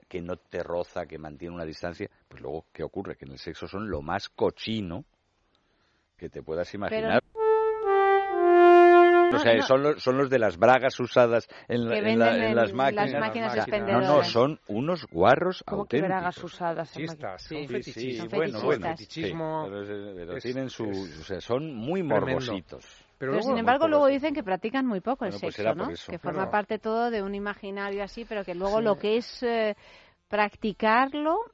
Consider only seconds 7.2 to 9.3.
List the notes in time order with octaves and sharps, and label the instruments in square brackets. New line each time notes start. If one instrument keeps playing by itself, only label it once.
[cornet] A4
G4
F4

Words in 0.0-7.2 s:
que no te roza, que mantiene una distancia. Pues luego, ¿qué ocurre? Que en el sexo son lo más cochino que te puedas imaginar.